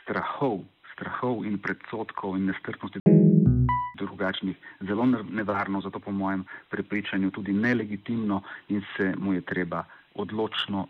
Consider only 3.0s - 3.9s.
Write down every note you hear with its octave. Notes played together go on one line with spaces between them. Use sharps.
D#3 E3 F#3 G#3
C2 B2
B5